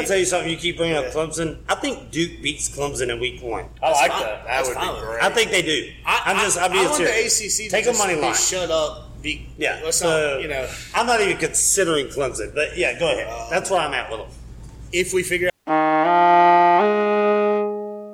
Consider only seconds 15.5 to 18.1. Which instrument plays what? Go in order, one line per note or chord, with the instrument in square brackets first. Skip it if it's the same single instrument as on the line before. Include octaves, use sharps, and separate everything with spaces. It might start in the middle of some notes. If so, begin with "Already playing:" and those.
[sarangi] D#3
F3
G#3